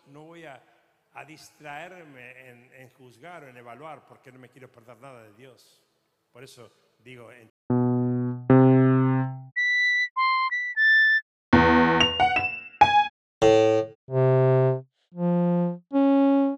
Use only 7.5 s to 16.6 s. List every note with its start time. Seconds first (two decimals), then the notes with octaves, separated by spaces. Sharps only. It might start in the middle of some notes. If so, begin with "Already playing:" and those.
7.70 B2
8.50 C3
9.57 B6
10.17 C6
10.51 B6
10.76 A6
11.53 E2
12.01 F7
12.20 F#5
12.36 E7
12.81 G#5
13.42 A2
14.11 C3
15.14 F3
15.93 C#4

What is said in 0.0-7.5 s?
no voy a, distraerme en, juzgar o en evaluar, porque no me quiero perder nada de Dios. Por eso digo en